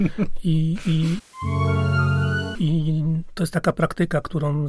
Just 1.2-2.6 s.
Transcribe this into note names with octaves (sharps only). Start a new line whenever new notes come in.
C6
F#2 C#3 A3 C#6
F6
F6
D#6
F6
F#6